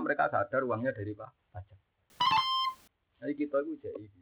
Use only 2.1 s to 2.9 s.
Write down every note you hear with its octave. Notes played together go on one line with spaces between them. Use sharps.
B5
C6
A5
C6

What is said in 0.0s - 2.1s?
mereka sadar uangnya dari pak pajak.